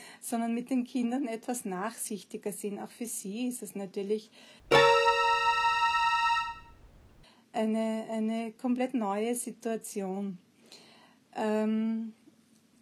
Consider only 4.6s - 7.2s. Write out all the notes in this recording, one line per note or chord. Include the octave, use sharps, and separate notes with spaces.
A#4 C#5 A5 A#5 E6